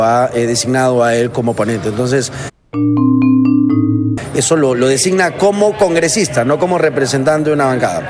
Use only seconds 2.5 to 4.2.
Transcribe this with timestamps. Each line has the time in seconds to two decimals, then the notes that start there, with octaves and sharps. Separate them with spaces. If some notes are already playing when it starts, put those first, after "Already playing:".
2.73 A#2 D4
2.97 C4
3.22 C4
3.45 D4
3.70 A2 D#4